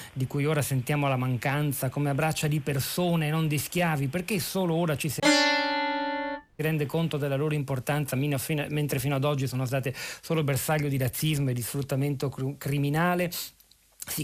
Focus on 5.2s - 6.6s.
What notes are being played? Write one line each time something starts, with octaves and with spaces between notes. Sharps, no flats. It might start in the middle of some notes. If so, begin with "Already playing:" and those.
C#4 D4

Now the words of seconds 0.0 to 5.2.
di cui ora sentiamo la mancanza come a braccia di persone non di schiavi? Perché solo ora ci si